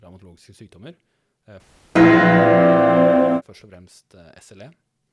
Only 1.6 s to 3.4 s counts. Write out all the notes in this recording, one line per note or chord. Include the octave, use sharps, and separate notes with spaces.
A#1 E4 B4 C5 F5 A#6
C4 D5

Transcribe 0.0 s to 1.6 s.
revmatologiske sykdommer. uh,